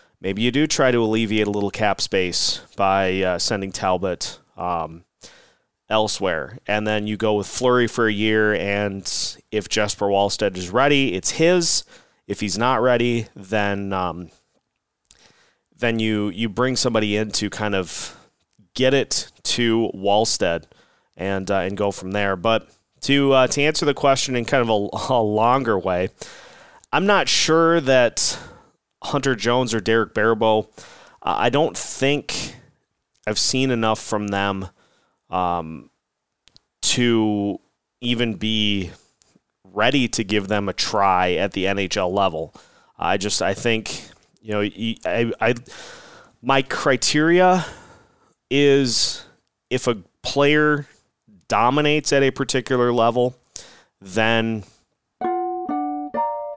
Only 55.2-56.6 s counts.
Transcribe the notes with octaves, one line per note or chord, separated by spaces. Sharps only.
F4 F#5
D4 F#5
D5 F5 A#5